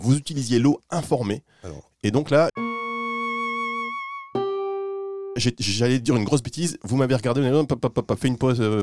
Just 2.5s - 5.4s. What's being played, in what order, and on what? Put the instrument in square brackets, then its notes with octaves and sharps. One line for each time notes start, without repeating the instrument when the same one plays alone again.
[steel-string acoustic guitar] A#3 [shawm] C#6
[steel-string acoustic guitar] G4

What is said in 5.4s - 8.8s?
j'allais dire une grosse bêtise. Vous m'avez regardé, vous hop, hop, hop, hop, fais une pause euh,